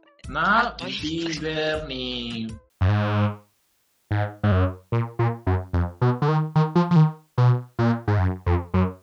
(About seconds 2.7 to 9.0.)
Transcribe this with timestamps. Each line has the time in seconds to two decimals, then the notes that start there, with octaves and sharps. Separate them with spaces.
2.81 F#2
2.88 G#2
4.11 G#2
4.43 G#2
4.52 F#2
4.92 A#2
5.19 A#2
5.47 F#2
5.73 F2
6.01 B2
6.22 D3
6.28 D#3
6.55 D#3
6.75 F3
6.91 F3
6.96 D#3
7.38 B2
7.79 A#2
8.08 G#2
8.19 F#2
8.46 F2
8.74 F#2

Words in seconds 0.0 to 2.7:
Nada, estoy- Tinder, ni